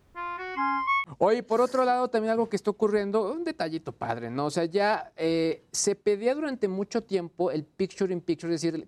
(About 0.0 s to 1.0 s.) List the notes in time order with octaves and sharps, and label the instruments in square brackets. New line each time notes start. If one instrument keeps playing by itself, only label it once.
[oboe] F4
F#4
[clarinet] C#4 [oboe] C6
[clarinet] C#6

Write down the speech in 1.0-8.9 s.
Oye, por otro lado, también algo que está ocurriendo, un detallito padre, ¿no? O sea, ya eh, se pedía durante mucho tiempo el picture in picture, es decir,